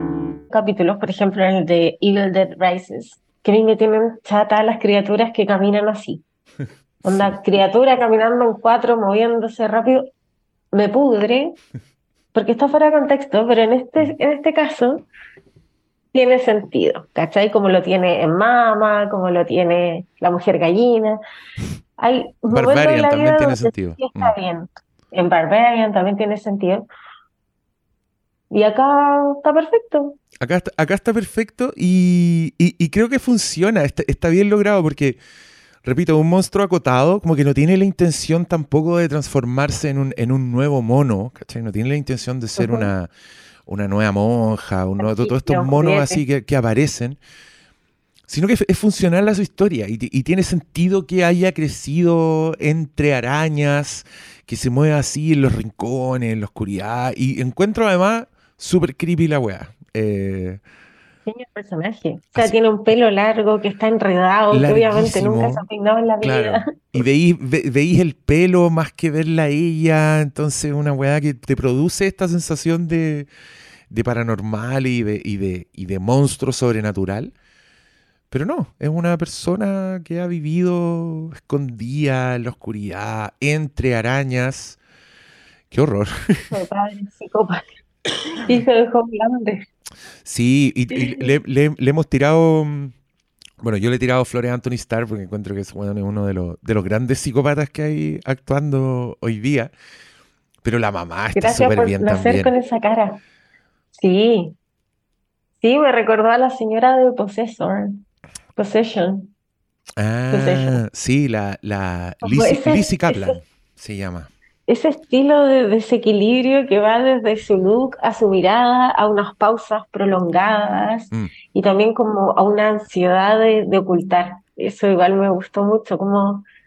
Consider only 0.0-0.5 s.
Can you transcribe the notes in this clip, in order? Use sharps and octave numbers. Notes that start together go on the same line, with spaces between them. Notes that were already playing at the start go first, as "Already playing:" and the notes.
Already playing: D2 C#3 E3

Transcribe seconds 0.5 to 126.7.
capítulos, por ejemplo en el de Evil Dead Rises, que a mí me tienen chata las criaturas que caminan así. Onda, criatura caminando en cuatro, moviéndose rápido, me pudre, porque está fuera de contexto, pero en este, en este caso tiene sentido, ¿cachai? Como lo tiene en Mama, como lo tiene la mujer gallina. Hay Barbarian la también vida tiene sentido. sí está Mm. bien. En Barbarian también tiene sentido. Y acá está perfecto. Acá está, acá está perfecto y, y- y creo que funciona, está, está bien logrado porque, repito, un monstruo acotado como que no tiene la intención tampoco de transformarse en un, en un nuevo mono, ¿cachai? No tiene la intención de ser una, una nueva monja, un nuevo- todos estos monos así que, que aparecen, sino que es, funcional a su historia y, y tiene sentido que haya crecido entre arañas, que se mueva así en los rincones, en la oscuridad y encuentro además súper creepy la weá. Eh, El personaje. O sea, Así- tiene un pelo largo que está enredado, que obviamente nunca se ha peinado en la vida. Y veís, ve- veís el pelo más que verla a ella. Entonces, una weá que te produce esta sensación de, de paranormal y de, y, de, y de monstruo sobrenatural. Pero no, es una persona que ha vivido escondida en la oscuridad, entre arañas. Qué horror. Padre psicópata. Hijo de Homelander. Sí, y, y le, le- le hemos tirado. mm, Bueno, yo le he tirado flores a Anthony Starr porque encuentro que es, es uno de los, de los grandes psicópatas que hay actuando hoy día. Pero la mamá está Gracias súper por bien también. con esa cara. Sí. Sí, me recordó a la señora de Possessor. Possession. Ah, Possession. sí, la, la Lizzie, Lizzie Kaplan ese- se llama. Ese estilo de desequilibrio que va desde su look a su mirada, a unas pausas prolongadas Mm. y también como a una ansiedad de, de ocultar. Eso igual me gustó mucho, como,